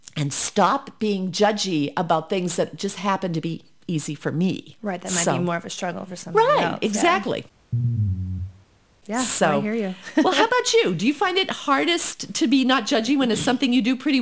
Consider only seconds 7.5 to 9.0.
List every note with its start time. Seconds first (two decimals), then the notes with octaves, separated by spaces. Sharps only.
7.73 A#2
7.84 A#2
7.96 G#2
8.07 F#2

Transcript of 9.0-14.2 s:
Yeah, yeah so, I hear you. well, how about you? Do you find it hardest to be not judgy when it's something you do pretty